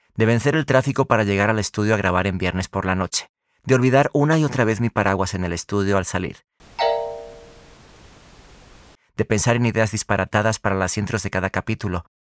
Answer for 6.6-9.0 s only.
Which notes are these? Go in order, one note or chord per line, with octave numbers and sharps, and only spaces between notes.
A#4 D5 E5 F5 G5 A#5